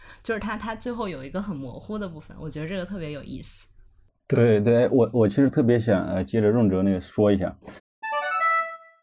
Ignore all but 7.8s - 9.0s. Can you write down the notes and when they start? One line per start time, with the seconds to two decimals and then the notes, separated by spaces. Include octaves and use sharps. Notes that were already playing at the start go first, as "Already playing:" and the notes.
8.03 A5
8.12 D5
8.22 F#5
8.31 E6
8.40 E5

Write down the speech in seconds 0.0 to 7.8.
就是他他最后有一个很模糊的部分，我觉得这个特别有意思。对对，我我其实特别想呃接着润哲那个说一下，